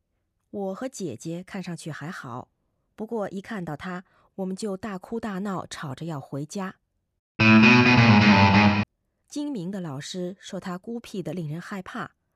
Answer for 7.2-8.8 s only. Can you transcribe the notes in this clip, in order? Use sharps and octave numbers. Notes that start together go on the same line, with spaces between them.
A2
B2
B2
A#2
G#2
G#2
G2
G#2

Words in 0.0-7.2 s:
我和姐姐看上去还好，不过一看到她，我们就大哭大闹，吵着要回家。